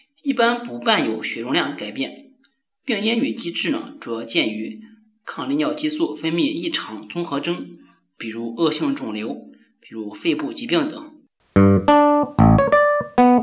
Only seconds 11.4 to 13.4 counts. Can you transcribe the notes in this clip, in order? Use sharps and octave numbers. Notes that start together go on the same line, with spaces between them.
G2
D4
A1
C#5
D5
B3